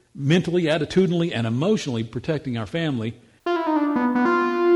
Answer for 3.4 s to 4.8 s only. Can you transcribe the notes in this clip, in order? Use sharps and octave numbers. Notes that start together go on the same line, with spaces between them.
F4
E4
D#4
D4
B3
B3
F4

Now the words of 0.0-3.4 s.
mentally, attitudinally, and emotionally protecting our family,